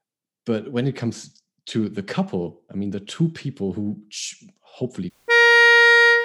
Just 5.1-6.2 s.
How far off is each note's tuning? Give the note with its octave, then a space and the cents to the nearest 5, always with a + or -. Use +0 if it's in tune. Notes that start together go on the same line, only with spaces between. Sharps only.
A#4 +15